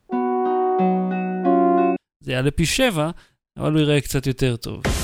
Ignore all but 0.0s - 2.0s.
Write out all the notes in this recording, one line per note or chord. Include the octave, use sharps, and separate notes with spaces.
B3 F#4
D#4
F#3
F#4
C#4 F4
F#4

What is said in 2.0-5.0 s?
זה יעלה פי שבע, אבל הוא ייראה קצת יותר טוב.